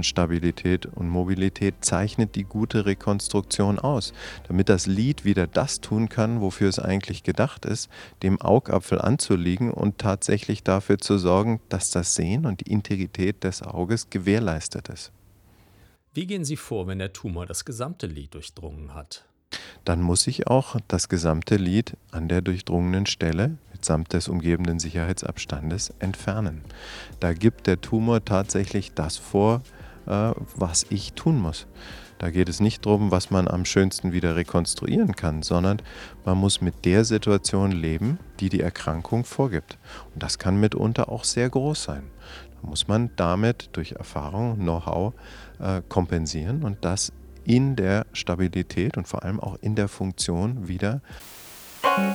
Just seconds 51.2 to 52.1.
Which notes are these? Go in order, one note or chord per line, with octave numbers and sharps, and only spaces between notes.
C4 C#4 B4 F#5 C6 C#6
G3 F#4 A4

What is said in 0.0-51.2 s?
Stabilität und Mobilität zeichnet die gute Rekonstruktion aus, damit das Lied wieder das tun kann, wofür es eigentlich gedacht ist, dem Augapfel anzuliegen und tatsächlich dafür zu sorgen, dass das Sehen und die Integrität des Auges gewährleistet ist. Wie gehen Sie vor, wenn der Tumor das gesamte Lid durchdrungen hat? Dann muss ich auch das gesamte Lid an der durchdrungenen Stelle mitsamt des umgebenden Sicherheitsabstandes entfernen. Da gibt der Tumor tatsächlich das vor, äh, was ich tun muss. Da geht es nicht darum, was man am schönsten wieder rekonstruieren kann, sondern man muss mit der Situation leben, die die Erkrankung vorgibt. Und das kann mitunter auch sehr groß sein. Muss man damit durch Erfahrung, Know-how äh, kompensieren und das in der Stabilität und vor allem auch in der Funktion wieder